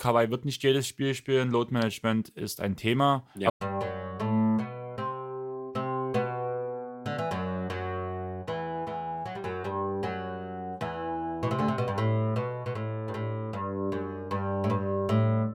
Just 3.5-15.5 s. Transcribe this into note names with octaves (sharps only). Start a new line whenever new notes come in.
G2 G3
F#2 F#3
A2 A3
B2 B3
C3 C4
C3 C4
B2 B3
D3
E3
F#2 F#3
F#2 F#3
E2 E3
E2 E3
F#3
G3
F#2 F#3
G2 G3
F#2 F#3
E2 E3
B2
C3
D2 D3
C3
B2
G2
A2
B2
B2
A2
G2
A2
G2
F#2
G2
A2
G2
A2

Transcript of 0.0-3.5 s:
Kawhi wird nicht jedes Spiel spielen. Load Management ist ein Thema, ja.